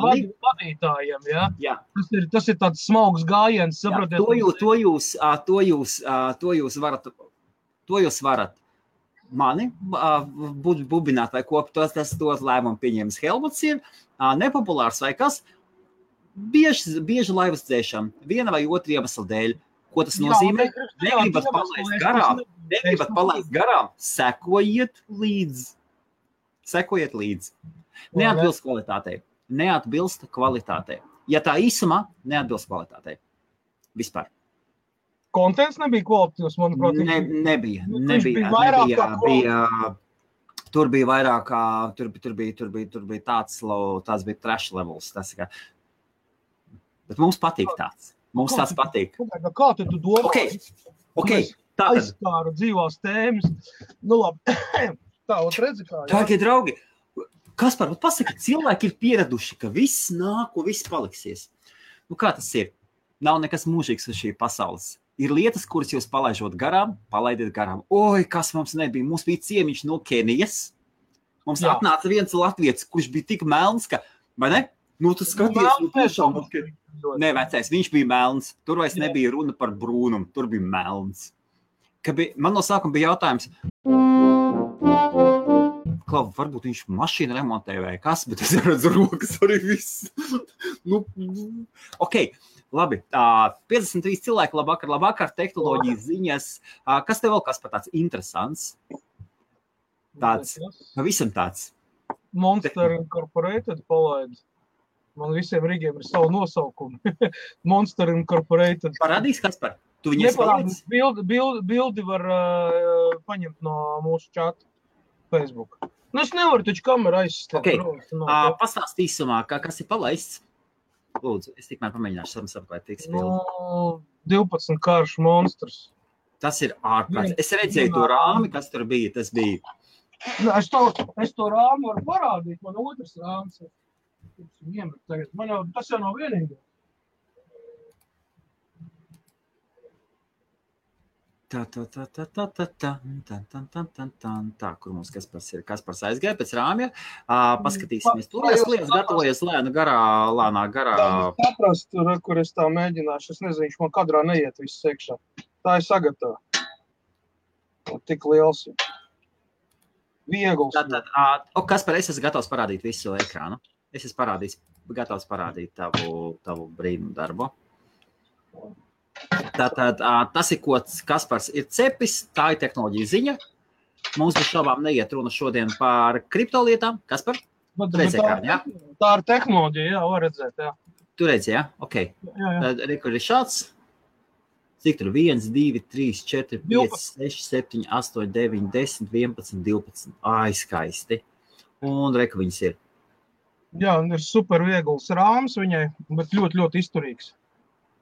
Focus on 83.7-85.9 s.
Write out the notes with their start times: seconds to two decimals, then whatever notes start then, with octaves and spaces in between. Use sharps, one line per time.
83.86 C2 C3 C4
84.18 C2 C3
84.50 C2 A#2
84.82 F2 C3 D4
85.13 F2 D3 C4
85.45 C2 A#2 D4